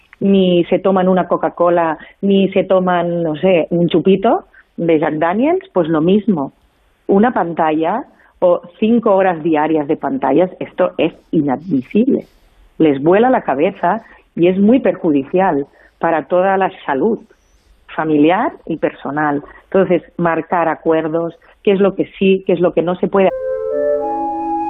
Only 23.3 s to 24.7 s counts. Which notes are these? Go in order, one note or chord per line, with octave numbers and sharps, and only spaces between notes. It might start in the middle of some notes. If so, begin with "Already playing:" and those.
Already playing: C5
A4
C#4 D5
E4 G#5
E4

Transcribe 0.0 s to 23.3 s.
ni se toman una Coca-Cola, ni se toman, no sé, un chupito de Jack Daniels, pues lo mismo. Una pantalla o cinco horas diarias de pantallas, esto es inadmisible. Les vuela la cabeza y es muy perjudicial para toda la salud familiar y personal. Entonces, marcar acuerdos, qué es lo que sí, qué es lo que no se puede